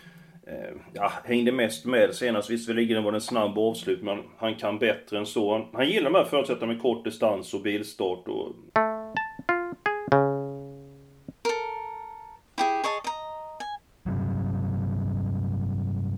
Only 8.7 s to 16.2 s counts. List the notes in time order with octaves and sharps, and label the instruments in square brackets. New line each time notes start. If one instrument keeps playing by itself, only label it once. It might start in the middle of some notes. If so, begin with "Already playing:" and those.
[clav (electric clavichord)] A3
A5
F4
G#4
C#3
[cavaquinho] A4 A#4
E4 G4 G#4
G#4 C#5 D#5 A5
D#5 A#5
G#5
[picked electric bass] G2 C3 F#3